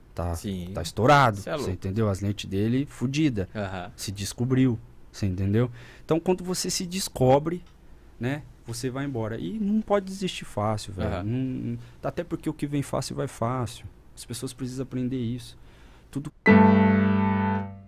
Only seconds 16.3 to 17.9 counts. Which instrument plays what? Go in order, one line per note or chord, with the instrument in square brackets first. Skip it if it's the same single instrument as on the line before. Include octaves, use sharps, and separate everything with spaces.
[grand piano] G2 A3 B6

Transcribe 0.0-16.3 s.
Tá, Sim. tá estourado. É você entendeu? As lentes dele, fodida. Uhum. Se descobriu. Você entendeu? Então, quando você se descobre, né? Você vai embora. E não pode desistir fácil, velho. Uhum. até porque o que vem fácil vai fácil. As pessoas precisam aprender isso. Tudo